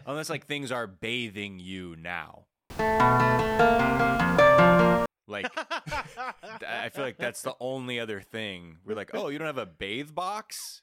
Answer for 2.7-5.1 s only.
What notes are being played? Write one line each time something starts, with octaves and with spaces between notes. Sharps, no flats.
A3
B2
A3
A3
A#3
C3
A#3
F2
C3 D5
F3
A#3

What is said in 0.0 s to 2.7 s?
Unless like things are bathing you now.